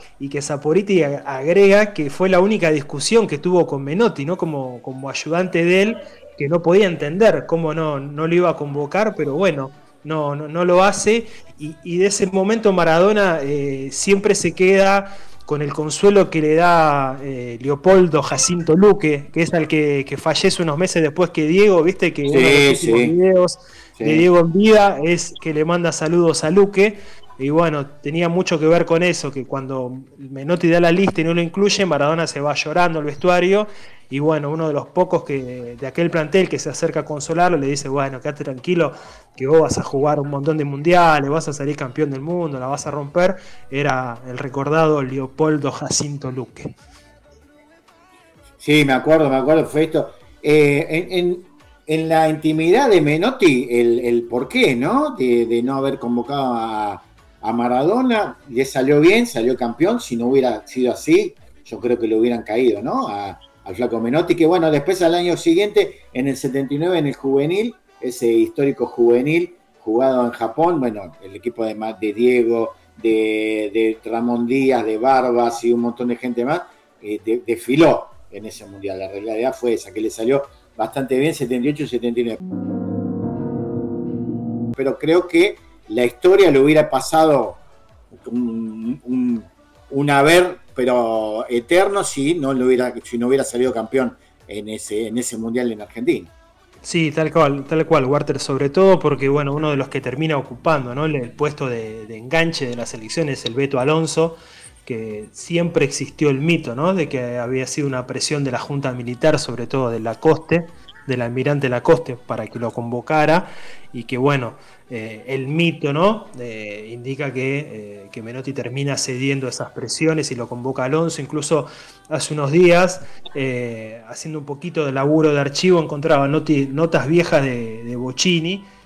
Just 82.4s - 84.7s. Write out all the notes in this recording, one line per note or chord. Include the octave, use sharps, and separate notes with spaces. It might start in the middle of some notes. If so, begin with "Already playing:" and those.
Already playing: F#3
G#2 B3 C#4
G#2 A#3 C4
B3
G#2 A#3 C4
D#3 B3
C#2 A#3
D#3 B3
C#2 B3
C#2 A#3
F3 B3
A#2
A#3
A#2 A#3
B3
A#2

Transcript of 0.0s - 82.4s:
y que Saporiti agrega que fue la única discusión que tuvo con Menotti, ¿no? Como, como ayudante de él, que no podía entender cómo no, no lo iba a convocar, pero bueno, no, no, no lo hace. Y, de ese momento Maradona eh, siempre se queda con el consuelo que le da eh, Leopoldo Jacinto Luque, que es el que, fallece unos meses después que Diego, viste que uno de los últimos videos de Diego en vida es que le manda saludos a Luque. Y bueno, tenía mucho que ver con eso, que cuando Menotti da la lista y no lo incluye, Maradona se va llorando al vestuario y bueno, uno de los pocos que de aquel plantel que se acerca a consolarlo le dice, bueno, quédate tranquilo, que vos vas a jugar un montón de mundiales, vas a salir campeón del mundo, la vas a romper, era el recordado Leopoldo Jacinto Luque. Sí, me acuerdo, me acuerdo, fue esto. Eh, en, en, la intimidad de Menotti, el, el por qué, ¿no? De, no haber convocado a, a, Maradona, le salió bien, salió campeón. Si no hubiera sido así, yo creo que le hubieran caído, ¿no? al flaco Menotti, que bueno, después al año siguiente, en el 79, en el juvenil, ese histórico juvenil jugado en Japón, bueno, el equipo de, de Diego, de, de Ramón Díaz, de Barbas y un montón de gente más, eh, desfiló en ese mundial. La realidad fue esa, que le salió bastante bien 78 y 79.